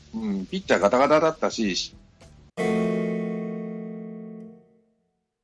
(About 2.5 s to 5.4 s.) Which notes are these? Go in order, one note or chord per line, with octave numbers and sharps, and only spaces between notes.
D#3 F3 A3 C4 F#4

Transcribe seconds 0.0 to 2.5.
うん、ピッチャーガタガタだったし、